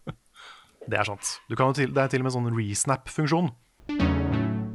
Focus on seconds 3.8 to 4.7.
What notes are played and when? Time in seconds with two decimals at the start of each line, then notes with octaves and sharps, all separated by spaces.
3.89 D4
3.99 E2 C#3 F#3 A3 C#4 D#4
4.31 A2 F#3 A3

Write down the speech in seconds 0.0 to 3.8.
Det er sant. Du kan jo til, det er til og med sånn resnap-funksjon,